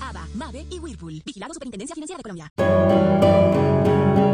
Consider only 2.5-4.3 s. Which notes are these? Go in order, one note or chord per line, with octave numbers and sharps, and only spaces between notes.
F#2 E3 G3 C#5
F#2 E3 G3
F#2 E3 G3 D5
F#2 C#3 G3
F#2 C#3 G3
C#3 G3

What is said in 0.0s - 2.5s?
ABA, Mave y Whirlpool. Vigilado Superintendencia Financiera de Colombia.